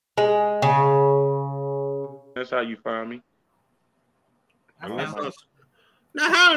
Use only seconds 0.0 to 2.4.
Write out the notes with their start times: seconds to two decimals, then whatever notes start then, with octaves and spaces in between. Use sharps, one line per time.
0.18 G#3
0.62 C#3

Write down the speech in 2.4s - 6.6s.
That's how you find me. I and that's found how, it. Now how?